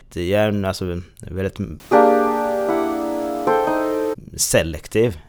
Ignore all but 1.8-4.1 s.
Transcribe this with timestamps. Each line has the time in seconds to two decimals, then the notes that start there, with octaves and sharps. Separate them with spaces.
1.91 A#3 D4 G4 G#4
2.68 E4 F#5
3.47 A4 C5 G5
3.67 D#4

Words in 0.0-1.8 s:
Jag är alltså, väldigt